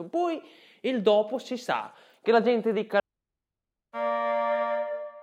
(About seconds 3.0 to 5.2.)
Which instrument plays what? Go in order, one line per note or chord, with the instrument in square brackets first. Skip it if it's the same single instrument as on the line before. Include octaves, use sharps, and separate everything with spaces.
[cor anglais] A#3 [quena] D5